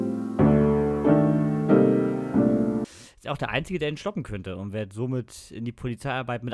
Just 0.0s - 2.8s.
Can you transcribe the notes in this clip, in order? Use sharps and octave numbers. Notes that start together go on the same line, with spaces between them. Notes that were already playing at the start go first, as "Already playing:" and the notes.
Already playing: A2 G3 C4 F4
D2 D3 A3 D4
D#3 A3 D4 A4
C3 G3 A#3 D#4 A4
C2 A#2 A3 D4